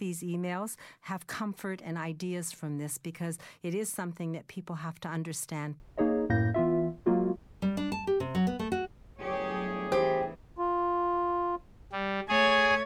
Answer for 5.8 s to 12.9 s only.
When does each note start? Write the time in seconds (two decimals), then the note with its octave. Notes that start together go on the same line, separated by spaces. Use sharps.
5.98 A#3 D#4 G#4 C#5 D#5
6.30 F#2 A2 A#3 G6 A#6
6.54 E3 B3 F4 E5
7.06 F#3 G#3 A#3 F4 F#4
7.62 G3
7.77 D4
7.92 A5
8.07 G4
8.20 C3
8.35 F#3
8.47 B3
8.59 A3
8.72 F#4
9.19 G1 A2 F#3 G4 G#4 C#5
9.92 E3 G4 C5
10.58 F4
11.92 G3
12.29 A3 G#4 C#5 G#5